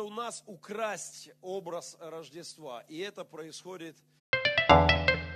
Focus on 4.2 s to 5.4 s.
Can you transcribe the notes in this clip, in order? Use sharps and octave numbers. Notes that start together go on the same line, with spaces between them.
C5
D5
E5
E2 D3 F5
E5
C5